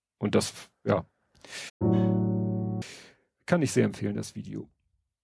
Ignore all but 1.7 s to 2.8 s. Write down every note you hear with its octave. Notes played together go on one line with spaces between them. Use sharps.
A1 A2 F#3 D4 F#4